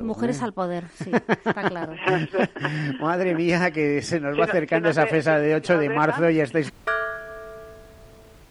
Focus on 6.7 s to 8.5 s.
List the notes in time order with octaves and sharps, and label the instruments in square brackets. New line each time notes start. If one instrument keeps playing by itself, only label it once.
[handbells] A4 E5 D6 F6 F#6 G#6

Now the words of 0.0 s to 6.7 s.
Mujeres al poder, sí, está claro. Madre mía, que se nos va acercando esa fecha de 8 de marzo y estáis